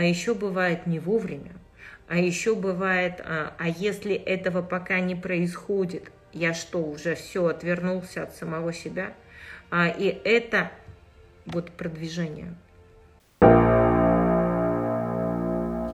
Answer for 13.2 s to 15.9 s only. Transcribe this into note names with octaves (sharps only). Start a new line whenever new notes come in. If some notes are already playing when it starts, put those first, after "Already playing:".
A#1 A#2 F4 A#4 G5